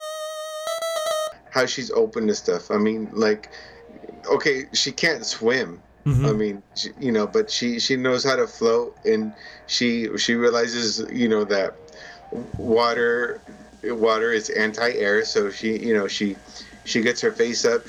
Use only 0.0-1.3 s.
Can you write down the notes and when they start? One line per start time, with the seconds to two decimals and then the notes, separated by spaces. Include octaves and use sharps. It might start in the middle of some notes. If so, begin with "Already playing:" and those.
Already playing: D#5
0.67 E5
0.82 E5
0.96 D#5
1.06 E5
1.11 D#5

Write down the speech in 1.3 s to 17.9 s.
how she's open to stuff. I mean, like, okay, she can't swim. Mm-hmm. I mean, she, you know, but she she knows how to float, and she she realizes, you know, that water water is anti-air, so she you know she she gets her face up.